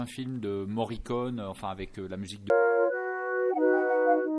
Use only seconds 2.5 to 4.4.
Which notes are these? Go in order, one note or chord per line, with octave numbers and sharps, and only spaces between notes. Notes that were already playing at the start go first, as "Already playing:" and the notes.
Already playing: F4 A#4 C#5
F#4 B4
G5
D#4 F#4 B4 F#5
G5
F#5
F5
D#4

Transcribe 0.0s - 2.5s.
films de Morricone, enfin avec euh, la musique de